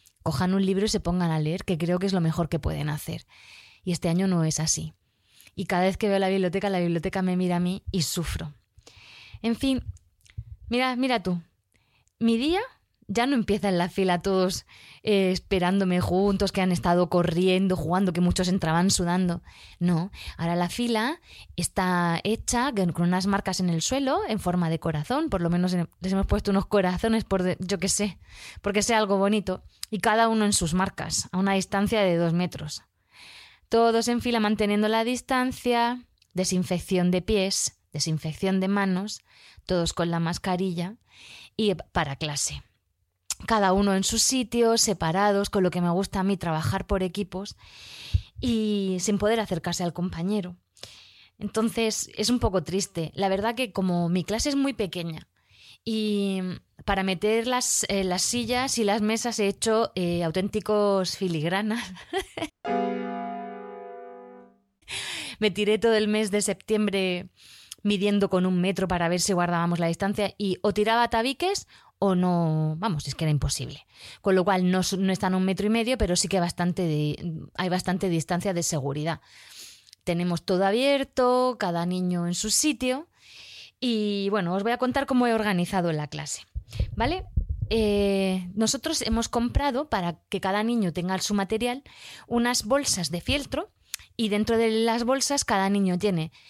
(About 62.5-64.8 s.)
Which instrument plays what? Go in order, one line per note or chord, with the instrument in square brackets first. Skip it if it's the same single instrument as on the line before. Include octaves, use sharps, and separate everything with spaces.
[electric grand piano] G3 B3 G#4 F5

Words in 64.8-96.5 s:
me tiré todo el mes de septiembre midiendo con un metro para ver si guardábamos la distancia y o tiraba tabiques o no, vamos, es que era imposible. Con lo cual no, no están a un metro y medio, pero sí que hay bastante distancia de seguridad. Tenemos todo abierto, cada niño en su sitio y bueno, os voy a contar cómo he organizado la clase. ¿Vale? Eh, nosotros hemos comprado, para que cada niño tenga su material, unas bolsas de fieltro y dentro de las bolsas cada niño tiene